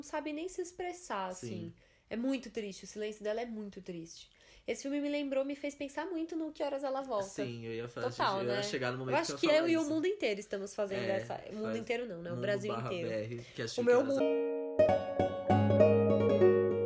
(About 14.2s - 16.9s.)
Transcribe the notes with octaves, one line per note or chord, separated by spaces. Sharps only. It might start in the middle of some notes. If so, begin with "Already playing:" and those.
Already playing: C#4 A#4 D#5
D#5
C#5 F#5
C#5 F#5
G#2 G#3 C#4 C#5 F#5
C#5
A#4 D#5
C#5
A#4
G#4 C#5
F#4 A#4
A#4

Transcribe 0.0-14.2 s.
sabe nem se expressar, assim. Sim. É muito triste, o silêncio dela é muito triste. Esse filme me lembrou, me fez pensar muito no Que Horas Ela Volta. Sim, eu ia falar, Total, eu né? ia chegar no momento Eu acho que que eu eu e o mundo inteiro estamos fazendo É, essa. O mundo inteiro não, né? O Brasil inteiro. BR, assistiu O meu mundo